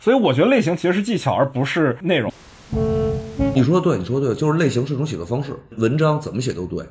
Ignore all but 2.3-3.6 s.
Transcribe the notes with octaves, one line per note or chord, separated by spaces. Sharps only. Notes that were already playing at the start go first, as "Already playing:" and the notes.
E1 C#2 F#2 A3
G#1 C#2 G#2 C#4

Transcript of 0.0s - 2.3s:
所以我觉得类型其实是技巧，而不是内容。